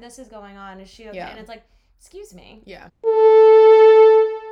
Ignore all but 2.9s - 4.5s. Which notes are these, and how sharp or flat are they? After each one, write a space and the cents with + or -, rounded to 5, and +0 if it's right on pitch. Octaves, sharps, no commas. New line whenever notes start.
A4 +0